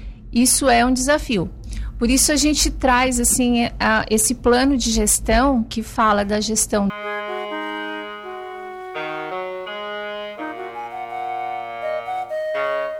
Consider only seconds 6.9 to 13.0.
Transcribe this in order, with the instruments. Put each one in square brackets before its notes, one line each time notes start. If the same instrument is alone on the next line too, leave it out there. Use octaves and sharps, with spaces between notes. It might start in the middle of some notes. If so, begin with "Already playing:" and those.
Already playing: [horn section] G#3
[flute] G#4
F#4
D#4
F#4
[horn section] D#3
F#3
G#3
[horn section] A#2 [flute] D#4
[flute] F#4
G#5
F#5
F#5
D#5
F#5
D#5
[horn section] C#3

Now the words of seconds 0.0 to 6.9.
isso é um desafio. Por isso a gente traz assim a, esse plano de gestão que fala da gestão